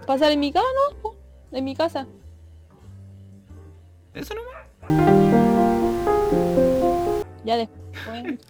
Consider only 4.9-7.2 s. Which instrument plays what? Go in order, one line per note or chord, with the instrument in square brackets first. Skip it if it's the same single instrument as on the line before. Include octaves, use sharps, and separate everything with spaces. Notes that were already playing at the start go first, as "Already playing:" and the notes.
Already playing: [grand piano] D#3 [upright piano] G4
[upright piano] F4
[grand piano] G3 [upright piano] G4
[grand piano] A#3
F4
F4
G#4
F3
C4
F4
G#4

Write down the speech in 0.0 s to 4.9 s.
Pasar en mi casa, ¿no? En mi casa. Eso nomás.